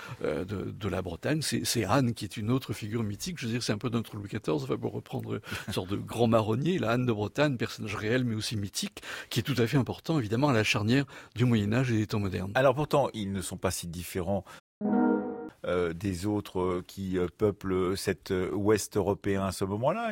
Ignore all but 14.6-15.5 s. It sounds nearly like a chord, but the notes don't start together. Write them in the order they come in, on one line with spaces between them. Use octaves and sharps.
G#3 B3 D#4 A#4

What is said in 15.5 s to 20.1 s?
euh, des autres euh, qui euh, peuplent cet Ouest européen à ce moment-là.